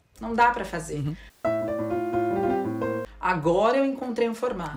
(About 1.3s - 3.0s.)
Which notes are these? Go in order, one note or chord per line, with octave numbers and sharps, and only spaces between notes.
A2 E5
A2
D5
A2
F4
A2
A2 F4
G3
G4
F4
C4 G4
A2
A#3 C5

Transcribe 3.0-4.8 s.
Agora eu encontrei um formato.